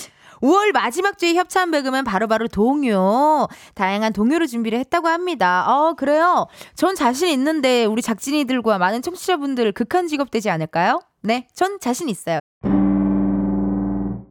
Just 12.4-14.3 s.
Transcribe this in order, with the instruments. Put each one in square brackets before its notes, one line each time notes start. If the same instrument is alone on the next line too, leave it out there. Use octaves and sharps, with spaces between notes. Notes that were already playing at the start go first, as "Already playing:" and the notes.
[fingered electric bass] A#1 G3 C4 D4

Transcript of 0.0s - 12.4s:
5월 마지막 주에 협찬 배금은 바로바로 동요. 다양한 동요를 준비를 했다고 합니다. 어, 그래요? 전 자신 있는데 우리 작진이들과 많은 청취자분들 극한 직업 되지 않을까요? 네, 전 자신 있어요.